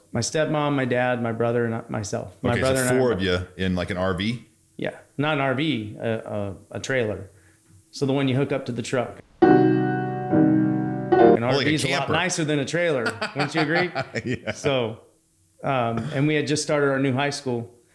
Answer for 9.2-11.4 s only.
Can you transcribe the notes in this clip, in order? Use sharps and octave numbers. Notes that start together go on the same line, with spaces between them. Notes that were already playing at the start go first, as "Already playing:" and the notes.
C3 D#3 G3 F#4
C3 D#3 G3
F#4
D#3 G3 A#3 F4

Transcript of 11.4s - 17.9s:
An Oh, like RV a is a lot nicer than a trailer. Wouldn't you agree? yeah. So, um, and we had just started our new high school